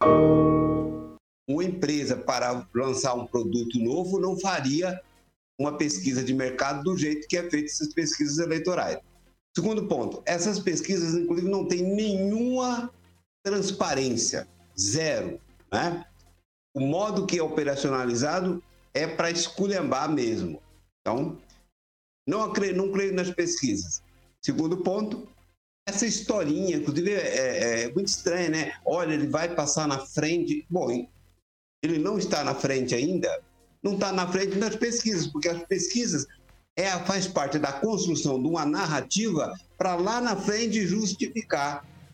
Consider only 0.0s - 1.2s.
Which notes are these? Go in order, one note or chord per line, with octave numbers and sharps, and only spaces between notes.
D#1 D#4 A#4 D#5 C#6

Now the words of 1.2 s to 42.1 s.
Uma empresa, para lançar um produto novo, não faria uma pesquisa de mercado do jeito que é feita essas pesquisas eleitorais. Segundo ponto, essas pesquisas, inclusive, não têm nenhuma transparência, zero. Né? O modo que é operacionalizado é para esculhambar mesmo. Então, não creio, não creio nas pesquisas. Segundo ponto, essa historinha, inclusive, é, é, é muito estranha, né? Olha, ele vai passar na frente. Bom, ele não está na frente ainda, não está na frente das pesquisas, porque as pesquisas é, faz parte da construção de uma narrativa para lá na frente justificar